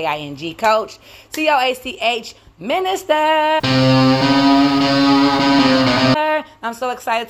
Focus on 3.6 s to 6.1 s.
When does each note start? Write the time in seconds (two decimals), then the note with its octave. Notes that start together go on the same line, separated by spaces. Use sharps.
3.64 C3
4.21 C#3
4.81 C#3
5.40 C#3
5.59 C3
5.87 B2
5.97 C3